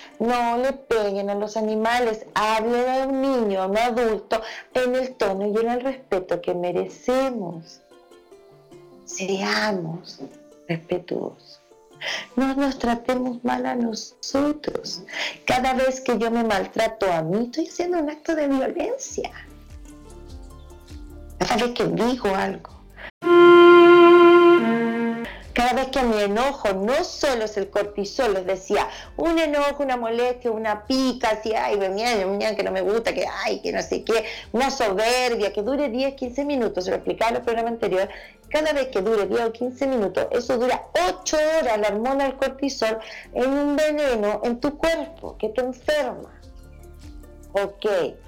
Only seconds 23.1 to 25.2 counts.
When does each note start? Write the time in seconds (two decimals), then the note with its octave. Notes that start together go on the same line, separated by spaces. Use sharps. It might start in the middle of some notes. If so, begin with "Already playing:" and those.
23.26 F4
24.62 A#3